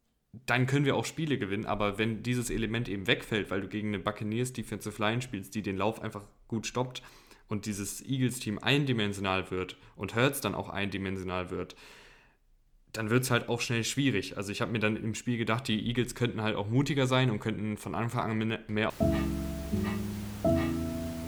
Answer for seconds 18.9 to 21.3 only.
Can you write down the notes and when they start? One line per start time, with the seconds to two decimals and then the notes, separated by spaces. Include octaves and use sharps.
19.00 C#2 C#3 E3 E5
19.72 G#2 F#3
20.44 E2 C#3 E3 E5